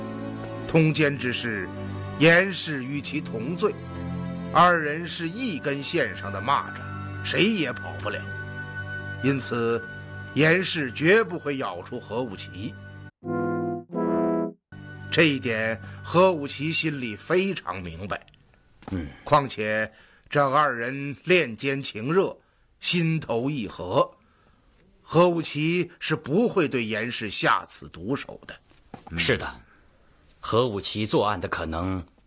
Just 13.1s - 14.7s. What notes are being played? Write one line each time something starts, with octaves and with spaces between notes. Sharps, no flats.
G#2 E3 B3 F4
F3 G#3 B3 E4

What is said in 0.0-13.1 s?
通奸之事，严氏与其同罪，二人是一根线上的蚂蚱，谁也跑不了。因此，严氏绝不会咬出何武奇。